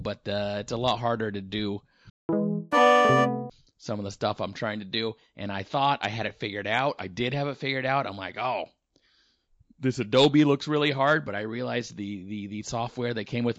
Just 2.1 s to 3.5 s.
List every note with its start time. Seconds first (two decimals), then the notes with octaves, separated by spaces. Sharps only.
2.29 E3 G#3
2.73 B3 D4 D5
3.05 C3 A3